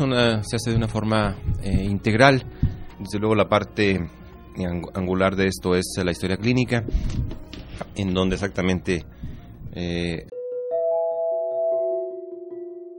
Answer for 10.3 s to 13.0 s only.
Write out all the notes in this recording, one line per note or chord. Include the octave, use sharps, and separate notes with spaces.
B4
B4
E5
G#5
E5
F#4
E5
F#4
F4
F4
F4
F4
F4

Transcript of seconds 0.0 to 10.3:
una, se hace de una forma eh, integral. Desde luego la parte angular de esto es la historia clínica, en donde exactamente eh,